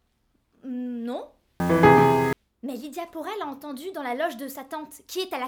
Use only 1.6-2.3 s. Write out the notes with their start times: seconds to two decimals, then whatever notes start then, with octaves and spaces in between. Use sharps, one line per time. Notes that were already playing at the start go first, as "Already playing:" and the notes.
Already playing: F2
1.69 E3
1.83 C3 G#4
1.98 C3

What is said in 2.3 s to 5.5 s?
Mais Lydia Porret l'a entendu dans la loge de sa tante, qui est à la